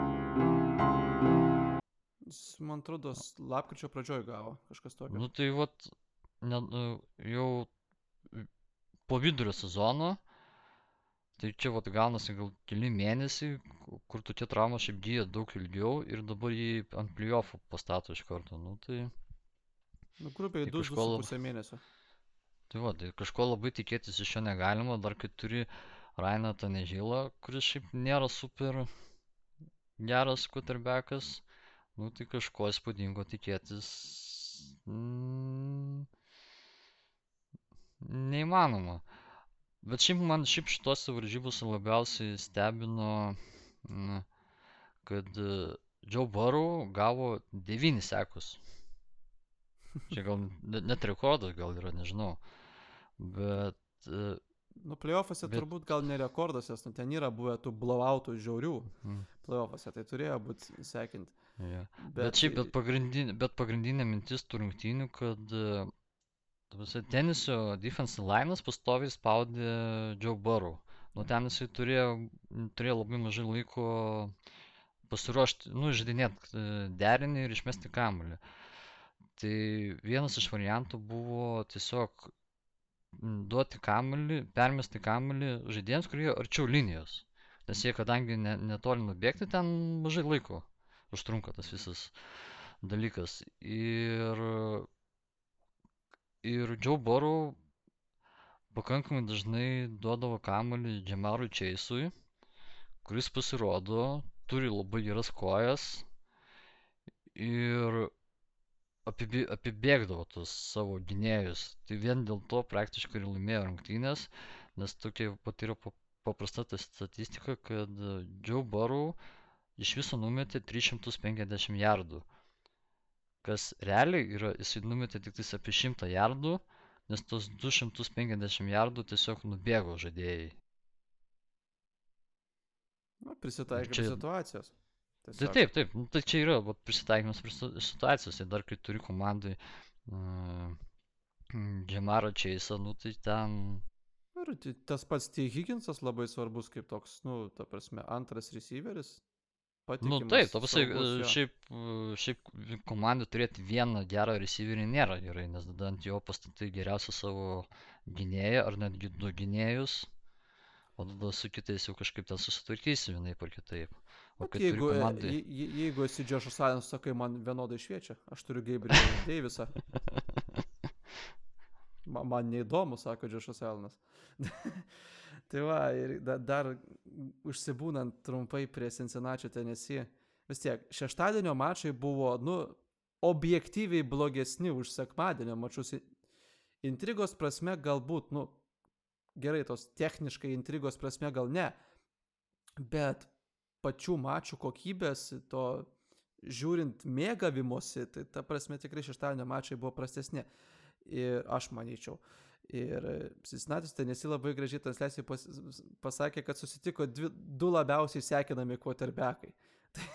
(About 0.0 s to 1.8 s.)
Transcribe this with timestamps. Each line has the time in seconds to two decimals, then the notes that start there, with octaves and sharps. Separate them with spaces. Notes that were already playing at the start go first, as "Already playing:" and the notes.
Already playing: C#2 C3 E3
0.36 C3 E3
0.78 C#2 C6
1.21 C3 E3